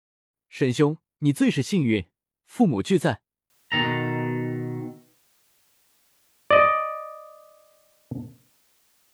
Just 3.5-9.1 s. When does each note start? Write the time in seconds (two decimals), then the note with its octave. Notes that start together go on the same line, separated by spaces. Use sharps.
3.72 B2 D#3 A4 A#5
6.51 D5 D#5